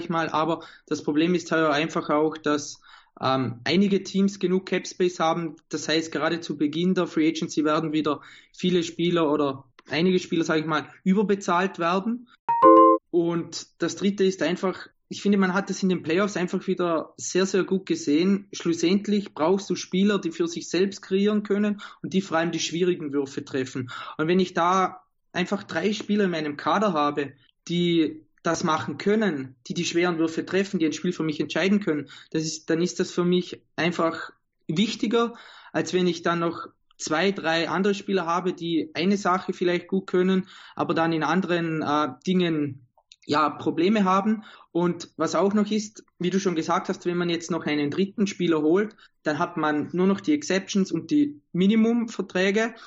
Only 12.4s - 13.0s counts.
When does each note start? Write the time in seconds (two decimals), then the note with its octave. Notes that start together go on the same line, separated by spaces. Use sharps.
12.49 A#5
12.62 E4 A4 C5 C6
12.77 C6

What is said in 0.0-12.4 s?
ich mal, aber das Problem ist halt einfach auch, dass ähm, einige Teams genug Cap Space haben. Das heißt, gerade zu Beginn der Free Agency werden wieder viele Spieler oder einige Spieler, sage ich mal, überbezahlt werden.